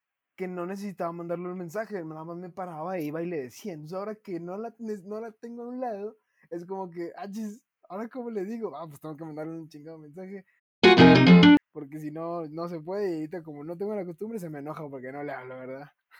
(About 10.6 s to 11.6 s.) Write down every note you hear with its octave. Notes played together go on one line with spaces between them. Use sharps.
F4 F#4 F#5 G#5
F2 C3 D#4 G#4 A#4 G#5
C3 D#4
F3 G#3 A4
D4